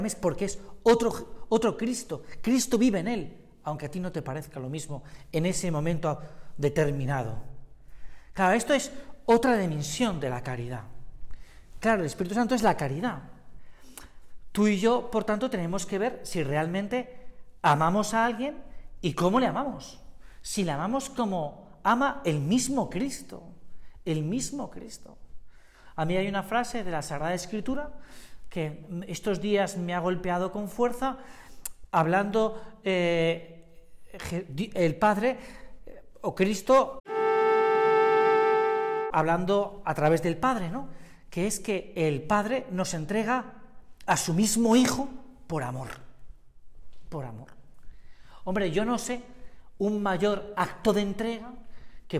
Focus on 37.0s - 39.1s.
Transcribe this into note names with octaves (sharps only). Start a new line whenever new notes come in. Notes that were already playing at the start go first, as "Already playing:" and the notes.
G4 A4